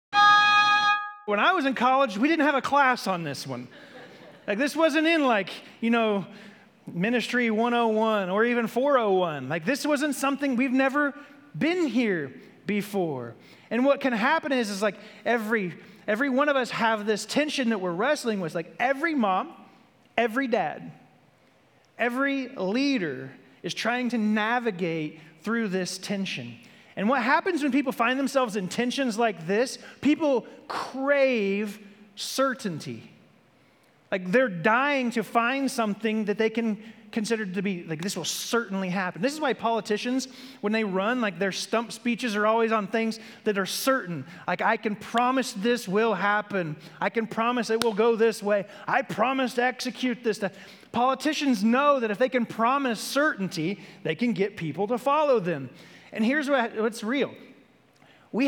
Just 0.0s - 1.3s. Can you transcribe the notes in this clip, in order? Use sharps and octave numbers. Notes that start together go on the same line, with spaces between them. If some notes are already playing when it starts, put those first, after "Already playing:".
G#5 D#6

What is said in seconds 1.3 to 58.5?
when I was in college, we didn't have a class on this one. Like, this wasn't in, like, you know, Ministry 101 or even 401. Like, this wasn't something we've never been here before. And what can happen is, is like every, every one of us have this tension that we're wrestling with. Like every mom, every dad, every leader is trying to navigate through this tension. And what happens when people find themselves in tensions like this? People crave certainty. Like they're dying to find something that they can considered to be like this will certainly happen. This is why politicians, when they run, like their stump speeches are always on things that are certain. Like, I can promise this will happen. I can promise it will go this way. I promise to execute this. Politicians know that if they can promise certainty, they can get people to follow them. And here's what, what's real we